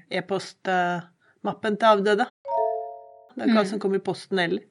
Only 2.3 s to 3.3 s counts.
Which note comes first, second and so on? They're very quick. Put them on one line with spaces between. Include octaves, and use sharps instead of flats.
C#5 A#5 E5 F5 A4